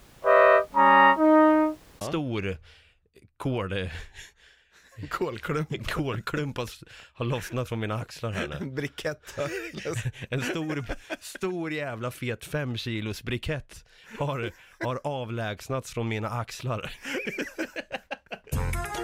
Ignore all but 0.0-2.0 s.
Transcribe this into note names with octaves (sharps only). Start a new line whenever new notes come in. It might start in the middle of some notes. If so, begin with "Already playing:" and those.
G4 B4 C#5 D#5 E5
G3 C#4 G#5 A#5 D#6
D#4